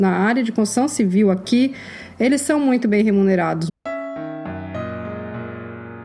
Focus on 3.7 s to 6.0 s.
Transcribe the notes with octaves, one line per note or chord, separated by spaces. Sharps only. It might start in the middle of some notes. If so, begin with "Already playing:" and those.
C#4 E5
D#3
F#2
A#2 D#5
G#3
A#2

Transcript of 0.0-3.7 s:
na área de construção civil aqui, eles são muito bem remunerados.